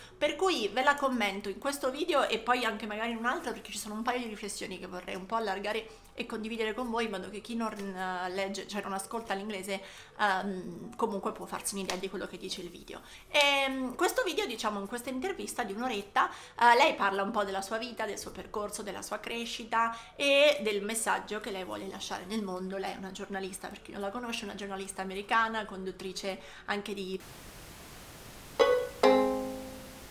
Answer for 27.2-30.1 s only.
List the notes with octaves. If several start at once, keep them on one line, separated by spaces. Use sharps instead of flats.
B4 C#5
G#3 C4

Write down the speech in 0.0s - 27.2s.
per cui ve la commento in questo video e poi anche magari in un altro perché ci sono un paio di riflessioni che vorrei un po' allargare e condividere con voi in modo che chi non uh, legge, cioè non ascolta l'inglese, um, comunque può farsi un'idea di quello che dice il video. E, ehm, questo video, diciamo, in questa intervista di un'oretta, uh, lei parla un po' della sua vita, del suo percorso, della sua crescita e del messaggio che lei vuole lasciare nel mondo. Lei è una giornalista, per chi non la conosce, una giornalista americana, conduttrice anche di